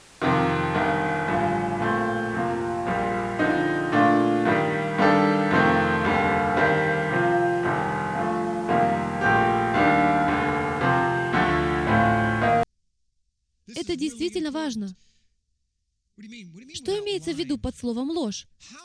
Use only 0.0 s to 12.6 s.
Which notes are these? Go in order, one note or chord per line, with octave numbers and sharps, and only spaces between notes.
F2 C3 D#3
G1 G2 D#3
A1 G2 D3 F3
A#2 A3 C4
F2 C3 F3 A#3
A#1 A#2 G3
D3 F3 C4 D#4
A#2 A3 D4 F4
G2 D#3 G3
G2 D#3 G3 D4 A4
F2 C3 D#3 A3 C4
F1 D#2 D3 G3
G2 D#3 G3 C4
C3 F3 C4 F4
G1 F2 C3 D#3 G3
G2 F3 A3
F2 C3 D#3 G3 A#3
A#1 A#2 A3 C4 G4
D#2 D#3 G3 D4
F1 D#2 D3
C3 F3 C4
D2 D3 F3 A3
A1 A2 A3 C4 F4
D#3 A#3 D#4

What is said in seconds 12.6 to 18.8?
Это действительно важно. Что имеется в виду под словом ложь?